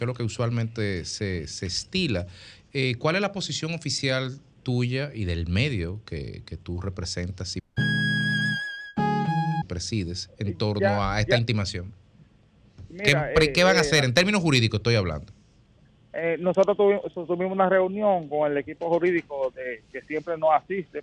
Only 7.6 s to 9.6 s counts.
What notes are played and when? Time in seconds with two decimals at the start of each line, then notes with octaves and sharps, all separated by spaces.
7.78 B2 D#3 G#3 G#6
8.98 D3 F#3 A3 G#4
9.27 D#3 E3 G#5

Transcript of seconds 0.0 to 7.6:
que es lo que usualmente se, se estila. Eh, ¿Cuál es la posición oficial tuya y del medio que, que tú representas y